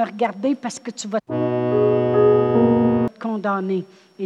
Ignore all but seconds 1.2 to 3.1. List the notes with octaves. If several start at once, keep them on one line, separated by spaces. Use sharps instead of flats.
B2 D#4
G#4
G#4
A#3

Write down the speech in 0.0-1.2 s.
regarder parce que tu vas